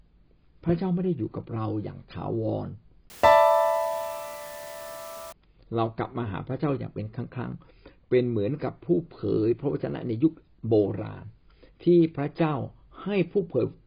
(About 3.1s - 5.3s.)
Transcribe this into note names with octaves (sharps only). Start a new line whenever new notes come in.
D5 E5 A5 B5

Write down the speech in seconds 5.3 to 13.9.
เรากลับมาหาพระเจ้าอย่างเป็นครั้งครั้งเป็นเหมือนกับผู้เผยพระวจนะในยุคโบราณที่พระเจ้าให้ผู้เผย